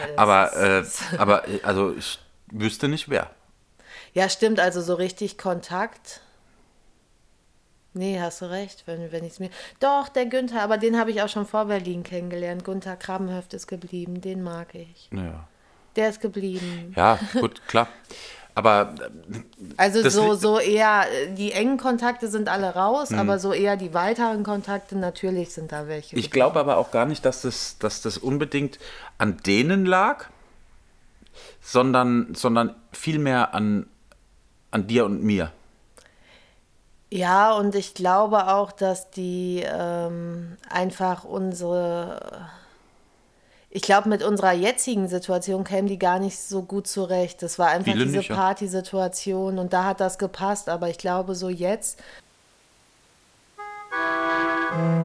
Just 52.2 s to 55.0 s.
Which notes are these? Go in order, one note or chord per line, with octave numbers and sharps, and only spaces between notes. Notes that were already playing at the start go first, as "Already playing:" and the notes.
G#4
E4 G4 B4 C#6 G#6
E3 G#4 C5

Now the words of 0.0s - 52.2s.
es Aber, äh, aber äh, also ich wüsste nicht wer. Ja, stimmt, also so richtig Kontakt. Nee, hast du recht, wenn, wenn ich es mir. Doch, der Günther, aber den habe ich auch schon vor Berlin kennengelernt. Gunther Krabbenhöft ist geblieben, den mag ich. Ja, Der ist geblieben. ja gut, klar. Aber äh, Also so, so eher, äh, die engen Kontakte sind alle raus, Hm. aber so eher die weiteren Kontakte, natürlich sind da welche. Ich glaube aber auch gar nicht, dass das, dass das unbedingt an denen lag, sondern, sondern vielmehr an, an dir und mir. Ja, und ich glaube auch, dass die ähm, einfach unsere. Ich glaube, mit unserer jetzigen Situation kämen die gar nicht so gut zurecht. Das war einfach Viele diese nicht, ja. Partysituation und da hat das gepasst. Aber ich glaube, so jetzt